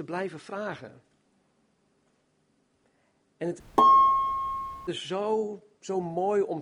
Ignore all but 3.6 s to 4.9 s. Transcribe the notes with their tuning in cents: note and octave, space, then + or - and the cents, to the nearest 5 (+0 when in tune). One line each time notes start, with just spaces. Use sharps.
C#6 -45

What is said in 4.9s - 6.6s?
is zo, zo mooi om